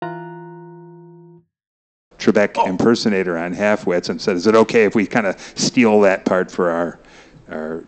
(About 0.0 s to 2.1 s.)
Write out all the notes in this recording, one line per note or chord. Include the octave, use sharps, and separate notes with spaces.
E3 F4 A#5 F#6